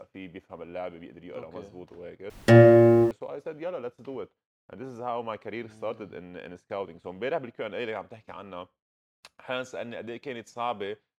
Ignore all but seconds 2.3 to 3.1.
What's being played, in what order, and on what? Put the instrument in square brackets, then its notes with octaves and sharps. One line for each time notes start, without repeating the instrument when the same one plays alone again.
[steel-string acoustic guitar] A#2